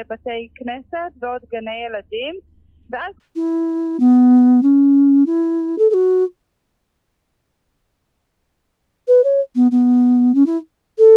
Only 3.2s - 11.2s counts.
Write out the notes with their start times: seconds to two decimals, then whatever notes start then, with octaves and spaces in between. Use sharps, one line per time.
3.36 E4
4.00 B3
4.63 C#4
5.26 E4
5.78 A4
5.90 A4
5.94 F#4
9.08 B4
9.24 C#5
9.55 B3
9.71 B3
10.34 C#4
10.46 E4
10.98 A4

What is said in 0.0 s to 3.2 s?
בתי כנסת ועוד גני ילדים, ואז